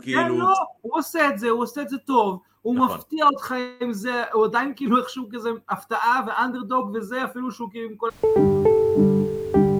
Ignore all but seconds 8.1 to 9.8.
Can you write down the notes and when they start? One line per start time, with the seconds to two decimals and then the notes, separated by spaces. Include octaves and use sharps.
8.24 A4
8.36 G2 D3 G3 G4
8.66 A4
8.95 G2 D3 G3
9.54 D3 G3 G4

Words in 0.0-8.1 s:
כאילו, לא, הוא עושה את זה, הוא עושה את זה טוב, הוא נכון. מפתיע אותך עם זה, הוא עדיין כאילו איכשהו כזה הפתעה ואנדרדוג וזה, אפילו שהוא כאילו עם כל